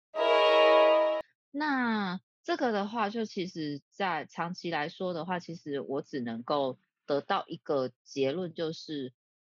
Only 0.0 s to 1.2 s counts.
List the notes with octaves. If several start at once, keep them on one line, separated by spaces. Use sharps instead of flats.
E4 G#4 A#4 C#5 D#5